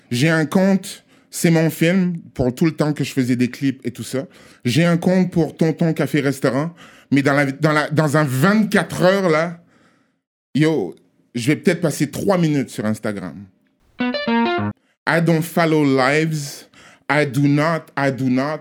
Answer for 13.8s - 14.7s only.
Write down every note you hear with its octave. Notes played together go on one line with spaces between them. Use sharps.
B3
D5
A#3
F4
G#2